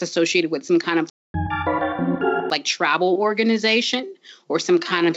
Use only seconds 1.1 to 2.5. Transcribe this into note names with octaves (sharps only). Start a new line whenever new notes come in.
F2 D#3 G#5
G#5 A5 D6 F6 A6
D#4 B4 C#5 F5 B5
C#5 F5 G5 A6
F3 C4 C#4
F#4 G4 A4 F5 G#5 F6